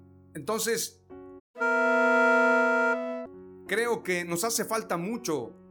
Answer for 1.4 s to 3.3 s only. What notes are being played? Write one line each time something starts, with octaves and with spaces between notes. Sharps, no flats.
B3 A#4 E5